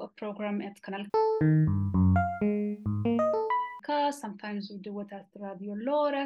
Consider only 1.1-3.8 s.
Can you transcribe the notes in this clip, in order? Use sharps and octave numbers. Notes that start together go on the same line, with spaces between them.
A4
D#3
G2
F#2
F5
G#3
G#2
A#3
D#5
A4
B5